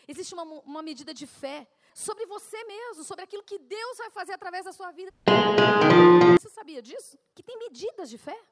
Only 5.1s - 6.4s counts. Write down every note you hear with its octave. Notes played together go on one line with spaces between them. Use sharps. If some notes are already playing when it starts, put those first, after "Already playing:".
G#3
G#3
D#3
F3
F3